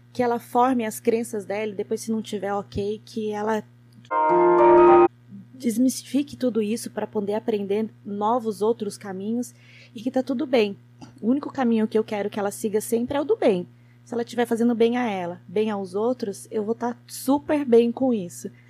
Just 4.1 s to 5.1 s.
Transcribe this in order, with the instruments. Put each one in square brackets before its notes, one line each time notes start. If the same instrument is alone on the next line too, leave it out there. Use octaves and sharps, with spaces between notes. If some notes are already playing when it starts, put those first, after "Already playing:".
Already playing: [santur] D#4 A#4 C5 F5
F3
D#4 D5
D#5
C4